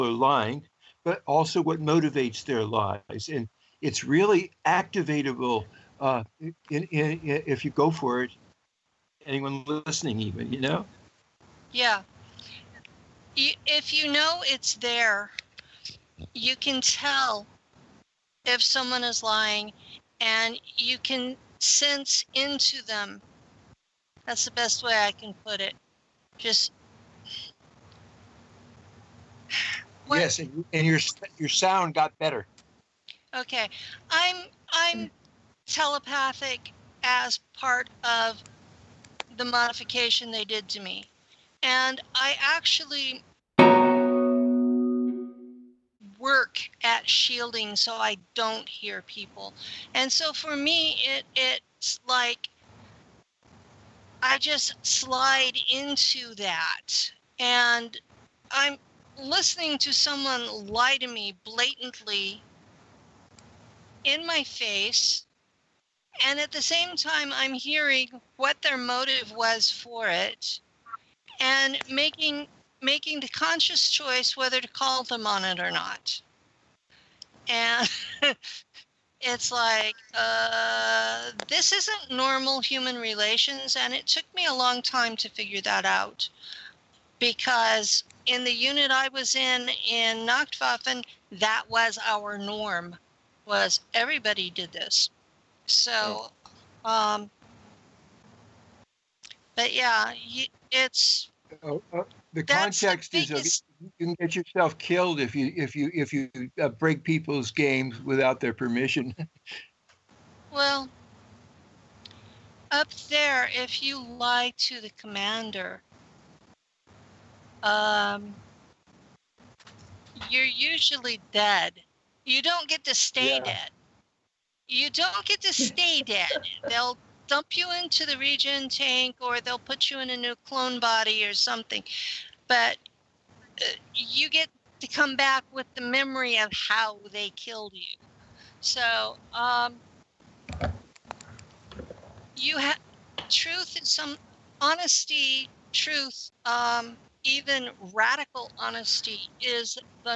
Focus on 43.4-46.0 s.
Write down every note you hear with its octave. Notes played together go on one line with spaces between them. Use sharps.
B3 F#4 C#5 E5 G5 A#5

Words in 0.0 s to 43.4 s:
are lying, but also what motivates their lies, and it's really activatable uh, in, in, in, if you go for it. Anyone listening, even you know. Yeah. If you know it's there, you can tell if someone is lying and you can sense into them. That's the best way I can put it. Just What- Yes, and, and your your sound got better. Okay, I'm I'm telepathic as part of the modification they did to me, and I actually